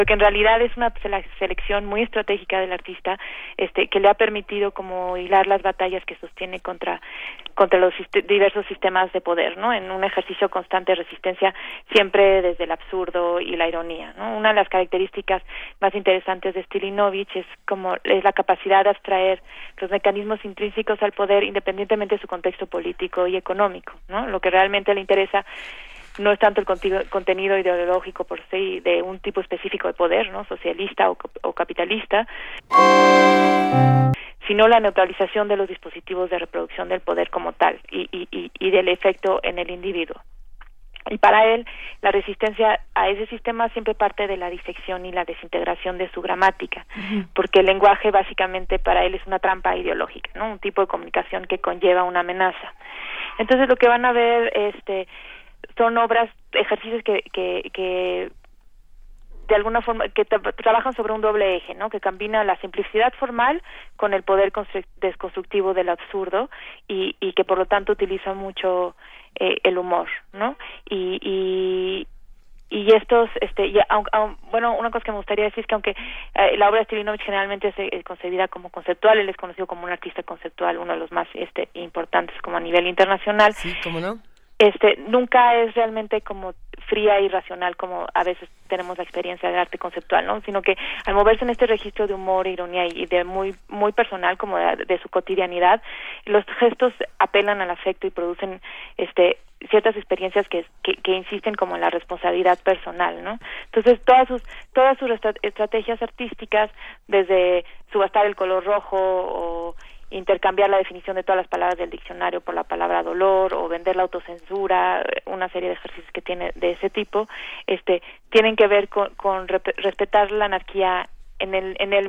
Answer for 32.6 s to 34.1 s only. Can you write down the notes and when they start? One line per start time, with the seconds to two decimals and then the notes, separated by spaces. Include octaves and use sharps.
32.73 G3 D4 E4 C5 F#5 C6 C#6
33.72 C3 C4